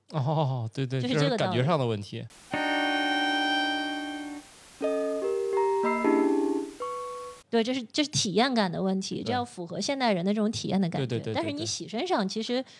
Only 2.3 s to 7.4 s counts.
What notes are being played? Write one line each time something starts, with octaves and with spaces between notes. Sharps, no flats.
D4 D#4 F#4 G5
C#4 A4 D#5
G4 A#4
G4 A#5
A#3 D#5 B5 E6 C7
C#4 D4 E4 G4 G#4 A5
B4 C#6